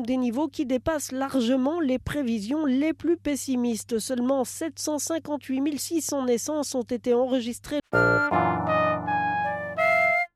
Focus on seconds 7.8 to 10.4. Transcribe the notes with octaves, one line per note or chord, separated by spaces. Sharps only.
A#1 D4 F6
F#2 A#2 E3 D4 F4
D#5
G#5
D5
E5 F5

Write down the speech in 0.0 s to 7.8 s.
des niveaux qui dépassent largement les prévisions les plus pessimistes. Seulement 758 600 naissances ont été enregistrées